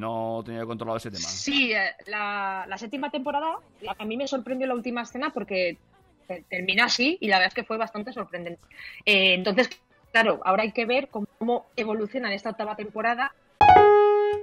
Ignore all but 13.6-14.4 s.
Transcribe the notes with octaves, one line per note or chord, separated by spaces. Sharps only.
G#5
F#5
G#4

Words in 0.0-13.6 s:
No tenía controlado ese tema. Sí, eh, la, la séptima temporada, a mí me sorprendió la última escena porque te- termina así y la verdad es que fue bastante sorprendente. Eh, entonces, claro, ahora hay que ver cómo, cómo evoluciona en esta octava temporada